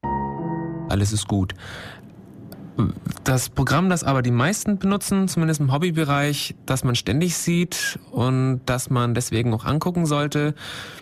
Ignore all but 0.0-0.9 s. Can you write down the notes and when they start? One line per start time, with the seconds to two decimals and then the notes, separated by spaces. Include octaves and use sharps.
0.03 C#2 A#5
0.38 E3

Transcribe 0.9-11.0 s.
alles ist gut. Das Programm, das aber die meisten benutzen, zumindest im Hobbybereich, das man ständig sieht und das man deswegen auch angucken sollte,